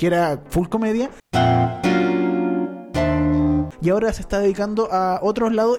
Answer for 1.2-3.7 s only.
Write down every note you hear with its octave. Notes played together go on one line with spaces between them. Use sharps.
F2 A#2 C4 E5 F#5 G5
F#3 A#3 C#4 D4 F4 F#4
D#2 D4 C5 E5 A5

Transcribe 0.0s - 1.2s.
era full comedia.